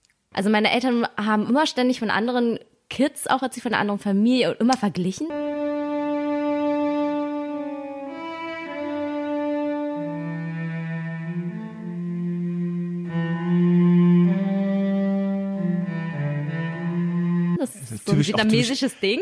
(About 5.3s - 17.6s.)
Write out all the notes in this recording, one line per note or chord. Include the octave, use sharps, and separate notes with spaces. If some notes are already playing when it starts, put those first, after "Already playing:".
Already playing: D4
D4
C#4
E4
D4
E3
F3
A3
F3
E3
F3
G3
F3
E3
D3
E3
F3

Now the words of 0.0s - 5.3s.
also meine Eltern haben immer ständig von anderen Kids, auch als sie von einer anderen Familie, immer verglichen.